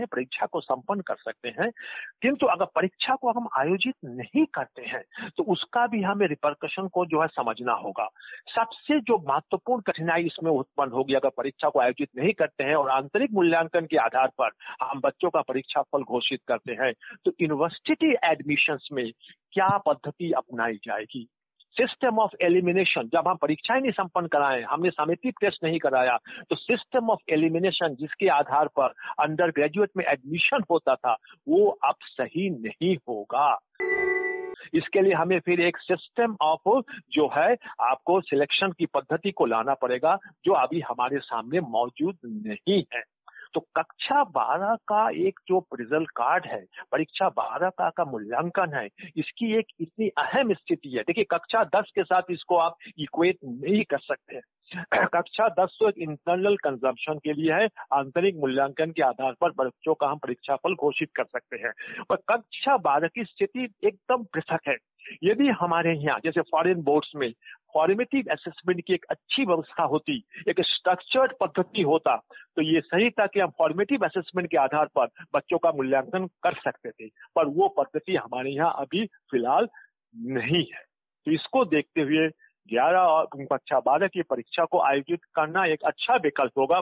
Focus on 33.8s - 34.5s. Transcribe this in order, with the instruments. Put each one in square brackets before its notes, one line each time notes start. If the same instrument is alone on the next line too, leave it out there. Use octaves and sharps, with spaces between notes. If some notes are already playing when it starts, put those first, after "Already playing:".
Already playing: [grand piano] F#4 G4 A4 [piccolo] B6
[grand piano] G4
F#4